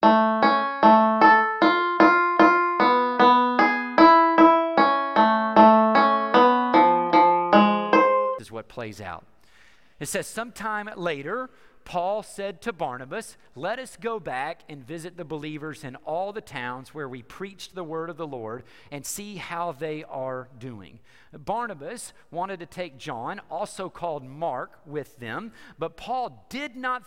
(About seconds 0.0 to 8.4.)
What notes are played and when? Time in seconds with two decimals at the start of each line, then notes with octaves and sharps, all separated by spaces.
0.03 A3
0.42 C#4
0.83 A3
1.21 A4
1.62 F4
2.00 F4
2.39 F4
2.80 B3
3.19 B3
3.59 G#4
3.98 E4
4.38 E4
4.77 C#4
5.16 A3
5.56 A3
5.95 C#4
6.34 B3
6.74 F3
7.13 F3
7.53 G#3
7.93 C5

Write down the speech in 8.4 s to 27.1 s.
is what plays out. It says, Sometime later, Paul said to Barnabas, Let us go back and visit the believers in all the towns where we preached the word of the Lord and see how they are doing. Barnabas wanted to take John, also called Mark, with them, but Paul did not